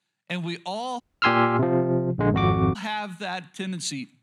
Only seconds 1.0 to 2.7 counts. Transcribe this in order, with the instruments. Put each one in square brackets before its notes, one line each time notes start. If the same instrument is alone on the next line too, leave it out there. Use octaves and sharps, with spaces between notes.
[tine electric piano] A#2 G4 G#5 C6 E6 F6
C3 F3
A#1 D3 G#3
G#1 F2 F#4 D6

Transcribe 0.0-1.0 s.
And we all